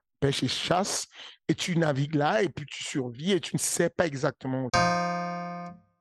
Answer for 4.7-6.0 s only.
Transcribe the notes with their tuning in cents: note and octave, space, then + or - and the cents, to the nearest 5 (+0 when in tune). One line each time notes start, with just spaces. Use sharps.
F3 +0 D#4 +0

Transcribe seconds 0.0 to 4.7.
pêche et chasse, et tu navigues là, et puis tu survis, et tu ne sais pas exactement où